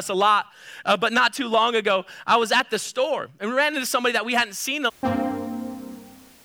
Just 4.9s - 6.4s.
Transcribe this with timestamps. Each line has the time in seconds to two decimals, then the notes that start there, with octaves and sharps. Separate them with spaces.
5.03 G2 A#3 C4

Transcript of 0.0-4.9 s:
us a lot, uh, but not too long ago, I was at the store and we ran into somebody that we hadn't seen in a